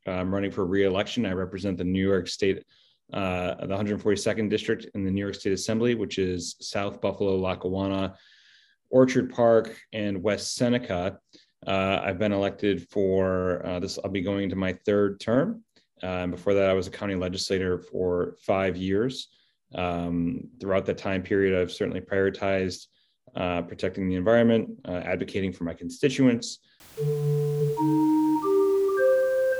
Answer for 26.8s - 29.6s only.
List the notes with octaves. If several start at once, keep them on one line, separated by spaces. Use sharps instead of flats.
D3
D#4
G4
C5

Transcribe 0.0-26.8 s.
I'm running for re-election. I represent the New York State, uh, the 142nd district in the New York State Assembly, which is South Buffalo, Lackawanna, Orchard Park, and West Seneca. Uh, I've been elected for uh, this. I'll be going into my third term. Um, before that, I was a county legislator for five years. Um, throughout that time period, I've certainly prioritized uh, protecting the environment, uh, advocating for my constituents,